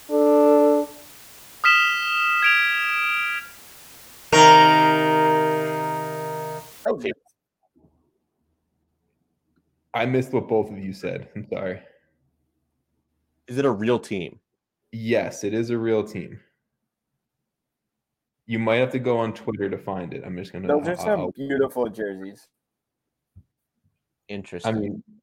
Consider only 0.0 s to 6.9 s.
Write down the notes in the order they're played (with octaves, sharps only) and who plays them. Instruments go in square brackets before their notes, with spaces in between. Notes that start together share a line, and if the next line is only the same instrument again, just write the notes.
[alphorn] D4 [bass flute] A4
[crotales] D#6 F6 B6 E7 G7
G#6 D7 F7
[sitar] C3 D#3 A#4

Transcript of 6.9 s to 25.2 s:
find it? I missed what both of you said. I'm sorry. is it a real team? Yes, it is a real team. You might have to go on Twitter to find it. I'm just gonna. Those are some I'll- beautiful jerseys. Interesting. I mean,